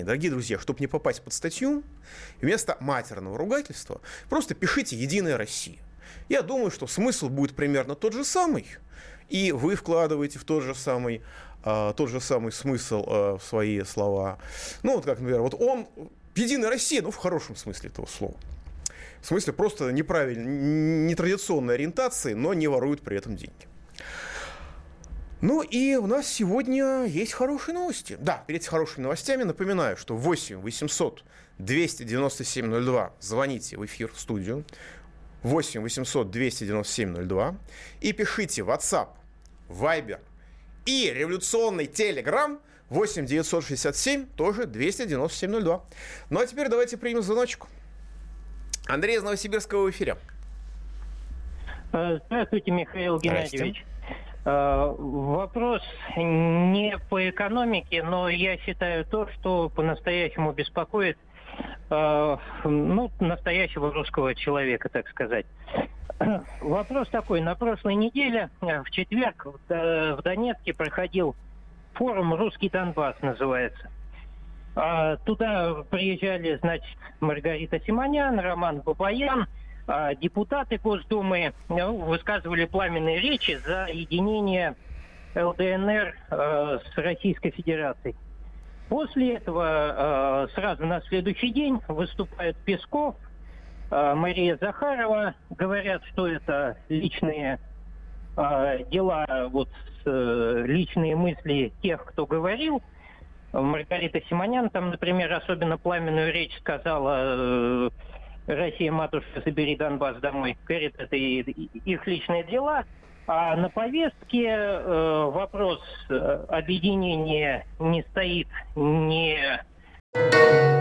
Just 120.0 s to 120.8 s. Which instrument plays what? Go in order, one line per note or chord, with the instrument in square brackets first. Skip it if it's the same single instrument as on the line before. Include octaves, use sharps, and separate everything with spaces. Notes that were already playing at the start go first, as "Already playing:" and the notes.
[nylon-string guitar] C3 D#3 [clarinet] B4
[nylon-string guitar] D2 A#4 D#5 [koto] F#4
[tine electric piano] C#3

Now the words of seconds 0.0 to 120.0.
Дорогие друзья, чтобы не попасть под статью, вместо матерного ругательства просто пишите «Единая Россия». Я думаю, что смысл будет примерно тот же самый, и вы вкладываете в тот же самый, а, тот же самый смысл в свои слова. Ну, вот как, например, вот он Единая Россия, ну, в хорошем смысле этого слова. В смысле просто неправильной, нетрадиционной ориентации, но не воруют при этом деньги. Ну и у нас сегодня есть хорошие новости. Да, перед хорошими новостями напоминаю, что 8 800 297 02 звоните в эфир, в студию. 8 800 297 02 и пишите WhatsApp, Viber и революционный Telegram 8 967 тоже 297 02. Ну а теперь давайте примем звоночку. Андрей из Новосибирского в эфире. Э, здравствуйте, Михаил Геннадьевич. Э, вопрос не по экономике, но я считаю то, что по-настоящему беспокоит э, ну, настоящего русского человека, так сказать. Вопрос такой. На прошлой неделе, в четверг, в Донецке проходил форум «Русский Донбасс» называется. А, туда приезжали, значит, Маргарита Симонян, Роман Бабаян, а, депутаты Госдумы ну, высказывали пламенные речи за единение ЛДНР а, с Российской Федерацией. После этого сразу на следующий день выступают Песков, Мария Захарова, говорят, что это личные дела, вот личные мысли тех, кто говорил– Маргарита Симонян там, например, особенно пламенную речь сказала э, «Россия, матушка, забери Донбасс домой». Говорит, это их личные дела. А на повестке э, вопрос э, объединения не стоит не...